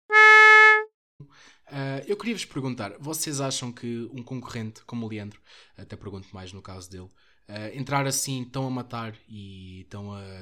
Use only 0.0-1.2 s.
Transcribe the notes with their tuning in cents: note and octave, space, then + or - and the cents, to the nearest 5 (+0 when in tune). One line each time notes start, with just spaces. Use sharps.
A4 -35